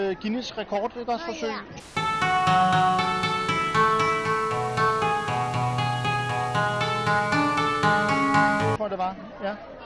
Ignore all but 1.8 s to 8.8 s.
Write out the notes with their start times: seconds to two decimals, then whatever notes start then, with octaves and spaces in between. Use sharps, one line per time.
1.97 A4
2.21 F#4
2.47 F#3
2.72 F#3
2.99 A4
3.23 A4
3.49 E4
3.75 A3
3.99 E4
4.25 A3
4.51 B2
4.77 A3
5.02 G#4
5.28 B2
5.54 B2
5.78 G#4
6.04 G#4
6.29 B2
6.55 G#3
6.81 A4
7.07 G#3
7.32 D4
7.57 A4
7.83 G#3
8.09 C#4
8.34 G#3
8.60 A2